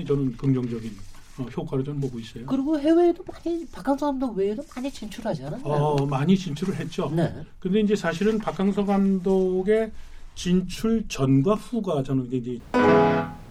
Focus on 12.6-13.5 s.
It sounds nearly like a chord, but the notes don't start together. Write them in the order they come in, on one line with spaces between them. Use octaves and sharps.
B3 G#2 G#3 E3 C#3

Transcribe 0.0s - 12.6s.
저는 긍정적인 어, 효과를 저는 보고 있어요. 그리고 해외에도 많이 박항서 감독 외에도 많이 진출하지 않았나요? 어, 많이 진출을 했죠. 네. 근데 이제 사실은 박항서 감독의 진출 전과 후가 저는 굉장히